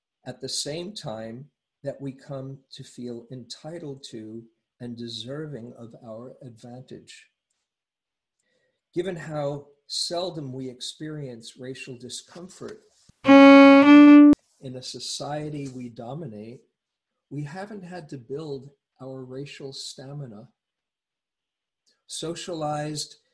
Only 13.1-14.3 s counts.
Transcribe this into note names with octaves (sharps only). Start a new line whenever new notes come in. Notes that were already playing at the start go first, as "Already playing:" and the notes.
C#4
D4